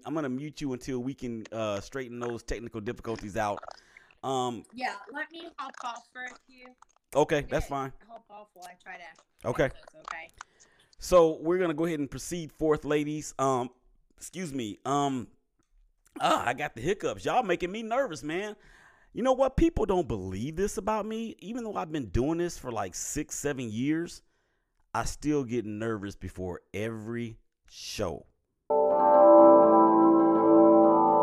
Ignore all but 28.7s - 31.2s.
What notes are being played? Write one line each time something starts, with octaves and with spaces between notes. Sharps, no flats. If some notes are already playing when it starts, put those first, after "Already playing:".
Already playing: C3 G3 A4
D4 F4
C4
D4
C4 E4
A2 E3 G3 C4
C4 E4
C4 E4
C4
C4
A2 E3 G3 C4 E4
B3 D4
C4